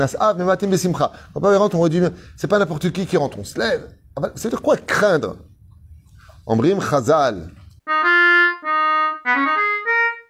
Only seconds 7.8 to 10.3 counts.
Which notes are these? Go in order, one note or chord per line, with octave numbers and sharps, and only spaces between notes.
D#4
F4
D#4
B3
C#4
D#4
G#4
A#4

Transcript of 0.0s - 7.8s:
ah, mais matim besimcha. Papa rentre, on dit, c'est pas n'importe qui qui rentre, on se lève. Ah ben, c'est de quoi craindre? Ambrim Chazal.